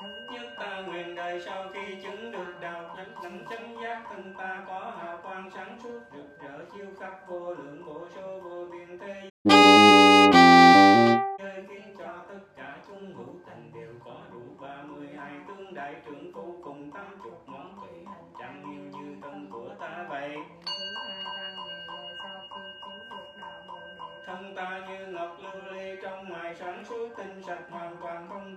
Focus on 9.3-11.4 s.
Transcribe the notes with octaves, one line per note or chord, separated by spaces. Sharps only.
G#2
G2 G#4
G2
G#2
G2
F2 G4
G2
A#2